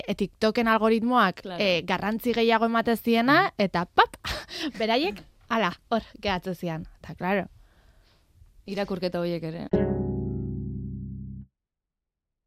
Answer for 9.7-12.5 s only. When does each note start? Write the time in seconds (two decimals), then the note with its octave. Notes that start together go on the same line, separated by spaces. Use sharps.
9.73 C2 G2 F#3 G#3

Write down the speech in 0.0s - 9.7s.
e, TikToken algoritmoak Claro. e, garrantzi gehiago ematen ziena, eta pap, beraiek, ala, hor, gehatzen zian. Eta, klaro, Irakurketa horiek ere